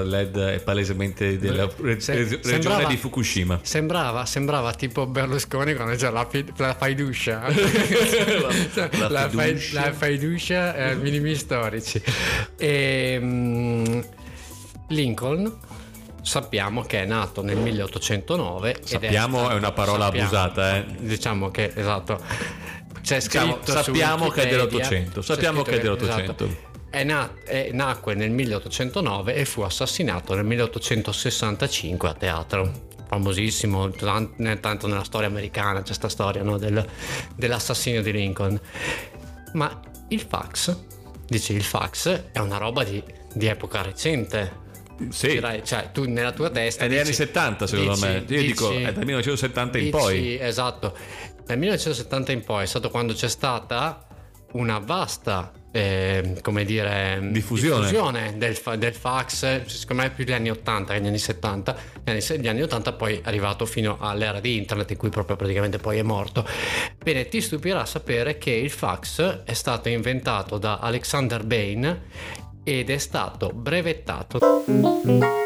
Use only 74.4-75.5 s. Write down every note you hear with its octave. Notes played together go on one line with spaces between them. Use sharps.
D4 B4 C5 E5
C3 G#3
D#4 F4
B2 G3 B3
G#4 F5 A#5 C#6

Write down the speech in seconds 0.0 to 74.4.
LED è palesemente della re- Se- re- regione sembrava- di Fukushima. Sembrava, sembrava tipo Berlusconi quando c'è la, fi- la fiducia. La- la fai- fiducia. la fiducia eh, minimi storici. E, mm, Lincoln sappiamo che è nato nel 1809. ed Sappiamo stato- è una parola sappiamo, abusata, eh. Diciamo che, esatto. C'è Diciamo, scritto su sappiamo che è dell'Ottocento, sappiamo che è dell'Ottocento. esatto. È nat- è- nacque nel 1809 e fu assassinato nel 1865 a teatro. Famosissimo, tanto nella storia americana c'è questa storia no, del- dell'assassinio di Lincoln. Ma il fax, dici il fax è una roba di, di epoca recente. Sì, Direi, cioè tu nella tua testa... è degli anni 70 secondo dici- me. Io dici- dico è dal 1970 in Dici, poi. Esatto. Dal 1970 in poi è stato quando c'è stata una vasta, eh, come dire, Diffusione. diffusione del, fa- del fax, secondo me più gli anni 80 che gli anni 70. Gli anni, gli anni 80 poi è arrivato fino all'era di internet in cui proprio praticamente poi è morto. Bene, ti stupirà sapere che il fax è stato inventato da Alexander Bain ed è stato brevettato